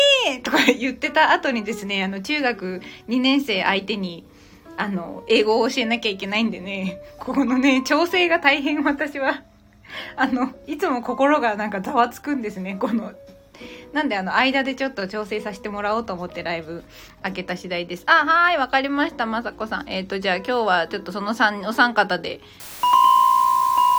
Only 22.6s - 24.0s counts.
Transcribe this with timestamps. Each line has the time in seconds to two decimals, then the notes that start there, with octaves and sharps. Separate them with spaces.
22.83 B5
22.93 C6
23.04 C6
23.78 B5